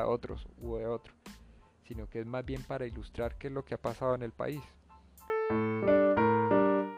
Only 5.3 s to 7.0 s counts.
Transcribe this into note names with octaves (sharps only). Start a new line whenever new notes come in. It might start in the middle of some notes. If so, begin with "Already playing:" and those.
Already playing: A4
A2
G3
D4
A2 A#4
G3 D4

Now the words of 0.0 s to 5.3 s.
de otros u de otro, sino que es más bien para ilustrar qué es lo que ha pasado en el país.